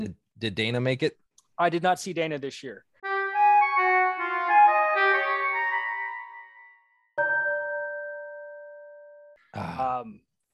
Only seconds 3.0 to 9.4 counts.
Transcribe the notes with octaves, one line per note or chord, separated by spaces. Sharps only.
G4
G#5
C#6
F#4
F4
G#5
D#5
G4
C#5
A#5
B5
D5 A#5 G6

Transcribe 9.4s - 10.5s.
Ah. Um,